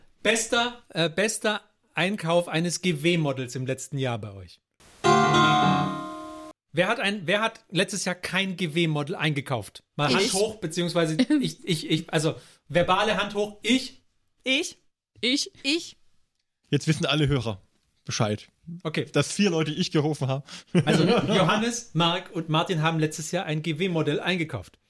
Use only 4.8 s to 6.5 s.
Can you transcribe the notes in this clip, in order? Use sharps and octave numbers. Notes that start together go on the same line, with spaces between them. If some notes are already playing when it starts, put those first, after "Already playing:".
D2 F4 G4
D2
D#4 F4
D3
F#2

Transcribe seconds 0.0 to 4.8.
bester, äh, bester Einkauf eines GW-Models im letzten Jahr bei euch.